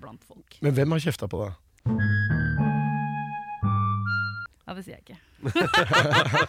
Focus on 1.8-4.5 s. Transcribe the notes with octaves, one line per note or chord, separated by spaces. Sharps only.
B2 A3
G#2 G#6
D#1 D#3 A#3 G6
D3 G#3 A3 G#5
G#2 G3 D6
F6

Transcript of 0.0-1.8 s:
blant folk. Men hvem har kjefta på deg?